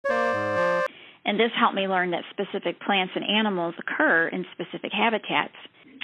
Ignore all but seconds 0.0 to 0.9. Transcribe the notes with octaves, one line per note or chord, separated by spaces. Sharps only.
C#5
A#3 C5 D5
G#2
F3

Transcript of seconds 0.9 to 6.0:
And this helped me learn that specific plants and animals occur in specific habitats.